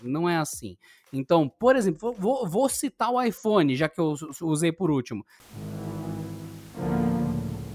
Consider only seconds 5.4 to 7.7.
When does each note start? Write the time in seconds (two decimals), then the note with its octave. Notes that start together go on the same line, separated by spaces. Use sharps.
5.52 G#1 G#2 E3
6.76 D2 A2 D3 F3 A#3 B3
7.21 C#2 A2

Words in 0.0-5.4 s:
Não é assim. Então, por exemplo, vou, vou citar o iPhone, já que eu usei por último.